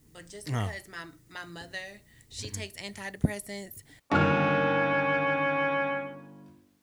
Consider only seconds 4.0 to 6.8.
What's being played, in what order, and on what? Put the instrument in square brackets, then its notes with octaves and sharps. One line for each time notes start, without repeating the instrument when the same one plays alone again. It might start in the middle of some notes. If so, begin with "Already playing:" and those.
[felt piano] G1 F6 [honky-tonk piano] D#2 [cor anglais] C#4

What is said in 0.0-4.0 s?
but just Oh. because my my mother she takes antidepressants,